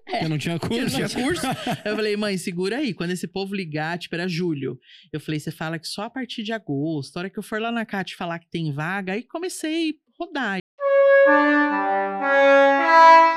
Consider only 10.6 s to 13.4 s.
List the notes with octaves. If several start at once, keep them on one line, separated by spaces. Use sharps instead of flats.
C#5
D4
G3
C#4
E4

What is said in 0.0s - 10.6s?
Porque não tinha Eu curso. não tinha curso. Eu falei, mãe, segura aí. Quando esse povo ligar, tipo, era julho. Eu falei, você fala que só a partir de agosto. A hora que eu for lá na CAT falar que tem vaga, aí comecei rodar.